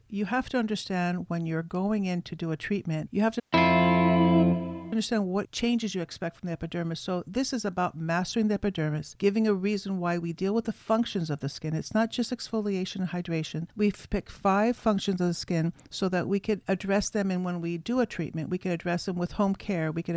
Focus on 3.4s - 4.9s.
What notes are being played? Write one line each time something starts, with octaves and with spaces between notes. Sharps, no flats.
F2 E4 F4